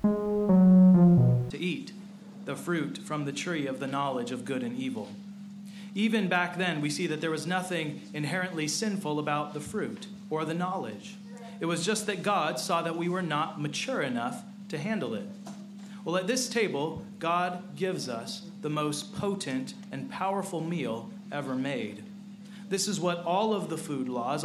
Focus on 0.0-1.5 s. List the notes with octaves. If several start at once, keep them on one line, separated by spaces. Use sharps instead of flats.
G#3
F#3
F3
B2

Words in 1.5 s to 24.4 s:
to eat the fruit from the tree of the knowledge of good and evil. Even back then, we see that there was nothing inherently sinful about the fruit or the knowledge. It was just that God saw that we were not mature enough to handle it. Well, at this table, God gives us the most potent and powerful meal ever made. This is what all of the food laws,